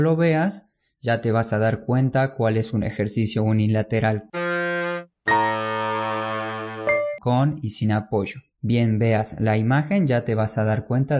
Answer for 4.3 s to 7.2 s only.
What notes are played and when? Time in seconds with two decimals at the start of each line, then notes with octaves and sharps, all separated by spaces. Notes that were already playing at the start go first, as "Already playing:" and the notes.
4.33 F3
5.28 A2 A#5 A#6
6.87 D5 C7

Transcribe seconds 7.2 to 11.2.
con y sin apoyo bien veas la imagen ya te vas a dar cuenta